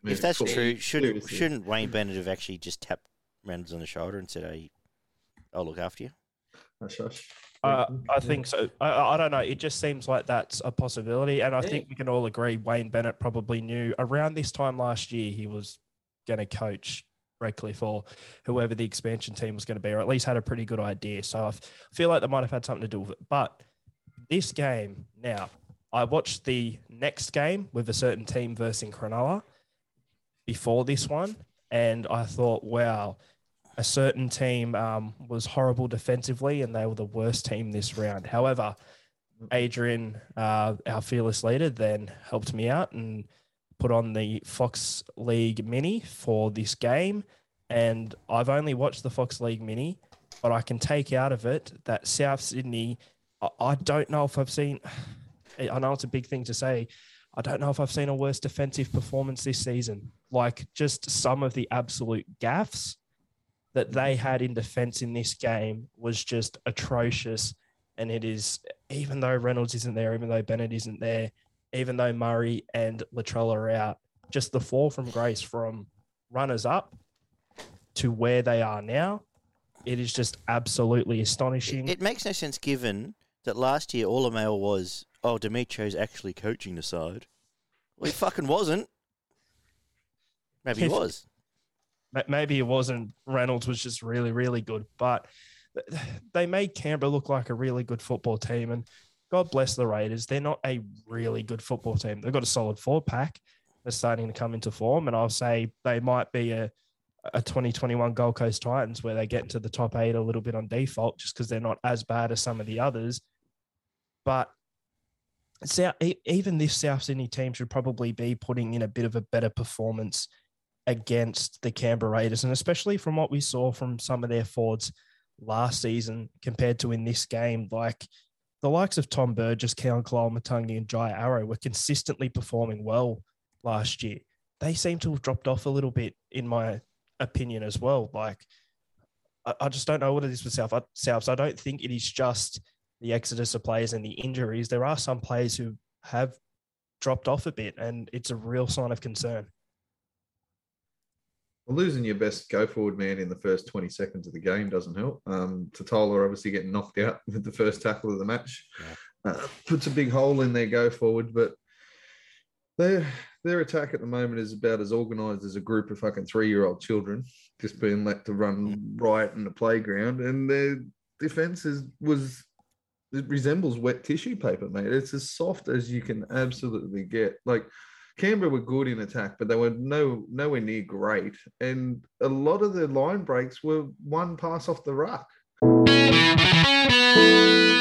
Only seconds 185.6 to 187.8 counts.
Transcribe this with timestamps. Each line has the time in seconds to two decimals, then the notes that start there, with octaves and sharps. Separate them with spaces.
185.62 B2 A3 E4
185.87 C#4
186.12 E3
186.38 E3
186.45 F#3
186.53 E3
186.64 C#4
186.90 B3
187.15 F#3 A3 E4 A4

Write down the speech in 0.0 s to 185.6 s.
If that's forward. true, shouldn't Seriously. shouldn't Wayne Bennett have actually just tapped Reynolds on the shoulder and said, "Hey, I'll look after you"? Hush, hush. Uh, I think so. I, I don't know. It just seems like that's a possibility. And I Yeah. think we can all agree Wayne Bennett probably knew around this time last year he was going to coach Redcliffe or whoever the expansion team was going to be, or at least had a pretty good idea. So I feel like they might have had something to do with it. But this game now, I watched the next game with a certain team versus Cronulla before this one, and I thought, wow, a certain team um, was horrible defensively and they were the worst team this round. However, Adrian, uh, our fearless leader, then helped me out and put on the Fox League Mini for this game. And I've only watched the Fox League Mini, but I can take out of it that South Sydney, I, don't know if I've seen, I know it's a big thing to say. I don't know if I've seen a worse defensive performance this season. Like just some of the absolute gaffes that they had in defense in this game was just atrocious. And it is, even though Reynolds isn't there, even though Bennett isn't there, even though Murray and Latrell are out, just the fall from grace from runners up to where they are now, it is just absolutely astonishing. It makes no sense given that last year all the mail was, "Oh, Demetriou's actually coaching the side." Well, he fucking wasn't. Maybe he was. Maybe it wasn't Reynolds was just really really good, but they made Canberra look like a really good football team. And God bless the Raiders, they're not a really good football team. They've got a solid four pack. They're starting to come into form, and I'll say they might be a a 2021 Gold Coast Titans where they get into the top eight a little bit on default just because they're not as bad as some of the others. But even this South Sydney team should probably be putting in a bit of a better performance against the Canberra Raiders, and especially from what we saw from some of their forwards last season compared to in this game, like the likes of Tom Burgess, Keaon Koloamatangi, and Jai Arrow were consistently performing well last year. They seem to have dropped off a little bit, in my opinion, as well. Like, I, I just don't know what it is with South. Souths. I don't think it is just the exodus of players and the injuries. There are some players who have dropped off a bit, and it's a real sign of concern. Well, losing your best go forward man in the first 20 seconds of the game doesn't help. Um, Tatola obviously getting knocked out with the first tackle of the match Yeah. uh, puts a big hole in their go forward, but their their attack at the moment is about as organised as a group of fucking three year old children just being let to run riot in the playground, and their defence is was it resembles wet tissue paper, mate. It's as soft as you can absolutely get. Like Canberra were good in attack, but they were no nowhere near great. And a lot of the line breaks were one pass off the ruck.